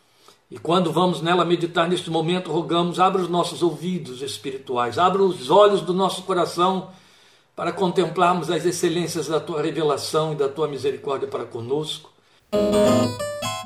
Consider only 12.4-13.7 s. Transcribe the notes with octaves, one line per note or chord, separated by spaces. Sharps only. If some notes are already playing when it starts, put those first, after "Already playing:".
C2 G#3
B1 G#3 D#4 D6
F#2 A2 C3 B3 D#5 C6
B4
D5
E5 F#5 G#5 C6